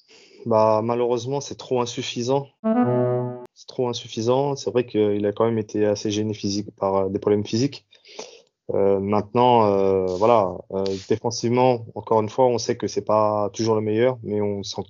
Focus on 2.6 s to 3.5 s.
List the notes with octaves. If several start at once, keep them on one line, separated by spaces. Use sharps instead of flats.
A3
B3
B2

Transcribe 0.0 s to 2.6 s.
Bah, malheureusement, c'est trop insuffisant.